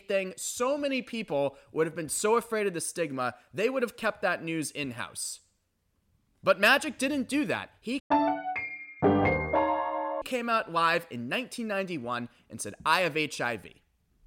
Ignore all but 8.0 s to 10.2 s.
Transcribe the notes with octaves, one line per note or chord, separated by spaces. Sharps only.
D4 E5 A5
F#5
C7 D7
G1 D3 G#3 D4 G4 F#5
D#2 C5 C7
D#4 C#5 F5 A5 A#5 C6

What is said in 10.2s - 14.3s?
came out live in 1991 and said, I have HIV.